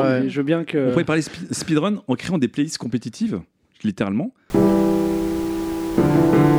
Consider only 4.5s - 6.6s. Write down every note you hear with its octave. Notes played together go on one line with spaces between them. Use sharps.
E3 G3
D3 F3
E3
D3 F3